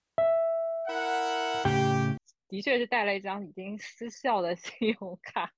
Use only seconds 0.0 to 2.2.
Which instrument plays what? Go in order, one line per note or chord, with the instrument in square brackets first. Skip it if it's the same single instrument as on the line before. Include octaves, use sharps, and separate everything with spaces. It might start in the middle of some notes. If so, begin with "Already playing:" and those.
[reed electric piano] E5
[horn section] E4 A#4 F#5
[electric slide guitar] A2 C#3 G5 [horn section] G4